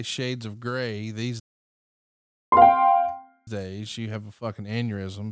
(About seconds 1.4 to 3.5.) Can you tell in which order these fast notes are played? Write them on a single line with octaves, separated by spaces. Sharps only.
C6 F5 G5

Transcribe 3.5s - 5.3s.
days, you have a fucking aneurysm